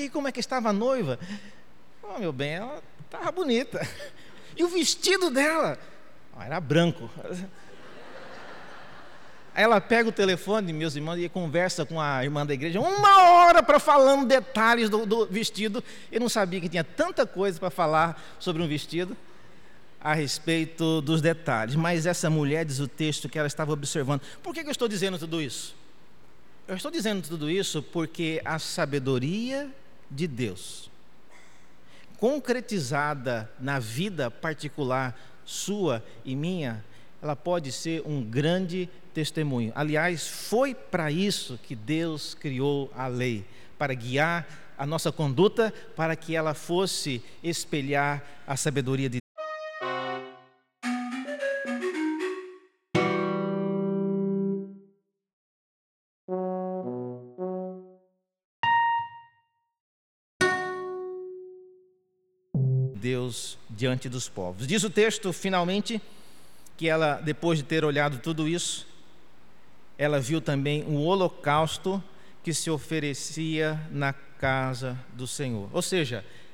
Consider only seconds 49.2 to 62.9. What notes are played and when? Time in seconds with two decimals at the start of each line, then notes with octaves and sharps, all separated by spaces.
49.38 D#5
49.81 C3 F#4
50.84 B3
51.11 C4
51.26 D5
51.40 C#5
51.66 B3
51.81 F#4
51.94 D#4
52.19 F#4
52.95 E3 G3 F#4
56.28 F#3
56.83 B2
57.38 F#3
58.63 A#5
60.41 F#4
62.54 C3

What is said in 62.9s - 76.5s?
Deus diante dos povos. Diz o texto, finalmente, que ela, depois de ter olhado tudo isso, ela viu também um holocausto que se oferecia na casa do Senhor. Ou seja,